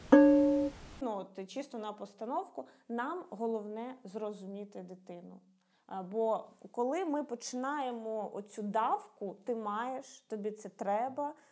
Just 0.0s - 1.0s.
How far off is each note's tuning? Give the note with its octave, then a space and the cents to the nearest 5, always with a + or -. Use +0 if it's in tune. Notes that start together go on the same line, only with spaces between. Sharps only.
D4 +0 C#5 -10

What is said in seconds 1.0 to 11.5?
Ну от чисто на постановку. Нам головне зрозуміти дитину. Бо коли ми починаємо оцю давку, ти маєш, тобі це треба,